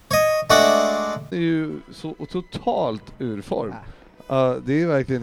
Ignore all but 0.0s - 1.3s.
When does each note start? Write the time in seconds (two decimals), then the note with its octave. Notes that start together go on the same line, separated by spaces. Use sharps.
0.11 C#5 D#5
0.50 G#3 A3 D4 F#4 E5 F#5